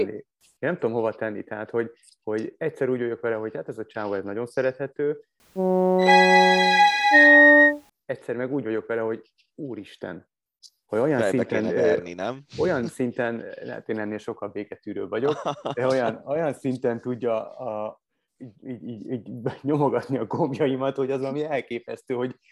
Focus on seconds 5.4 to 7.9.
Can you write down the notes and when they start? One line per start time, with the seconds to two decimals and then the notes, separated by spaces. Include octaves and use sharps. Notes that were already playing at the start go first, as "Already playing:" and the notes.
5.58 F#3
6.04 G#5 B6
7.13 D4 A#6